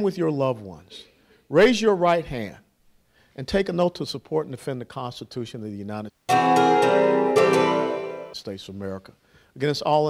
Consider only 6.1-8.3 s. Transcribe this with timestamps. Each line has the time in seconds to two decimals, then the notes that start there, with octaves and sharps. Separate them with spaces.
6.29 E3 G3 C4 F#4 G#4
6.56 G#4 A#4
6.82 E3 G3 C4
7.36 E3 G3 C4 G4 A4
7.53 A4 B4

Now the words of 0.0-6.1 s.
with your loved ones. Raise your right hand and take an oath to support and defend the Constitution of the United